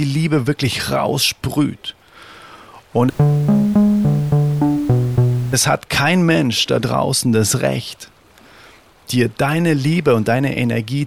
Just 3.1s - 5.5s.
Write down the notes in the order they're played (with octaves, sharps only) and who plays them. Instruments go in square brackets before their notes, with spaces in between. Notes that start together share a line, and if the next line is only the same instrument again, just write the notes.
[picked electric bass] D3
G#3
G#3
D3
D3
D4
B2
B2